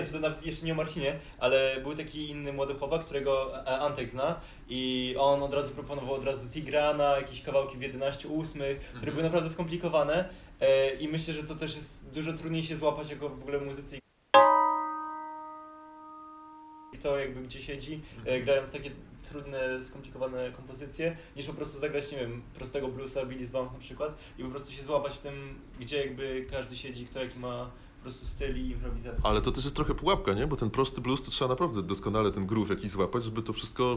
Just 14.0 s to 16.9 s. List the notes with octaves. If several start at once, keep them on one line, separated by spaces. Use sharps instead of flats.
D#4 C#5 D#5 G#5 B5 C6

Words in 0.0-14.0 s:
to, to nawet jeszcze nie o Marcinie, ale był taki inny młody chłopak, którego Antek zna i on od razu proponował od razu Tigrana, jakieś kawałki w 11 ósmych, które Mhm. były naprawdę skomplikowane i myślę, że to też jest dużo trudniej się złapać jako w ogóle muzycy i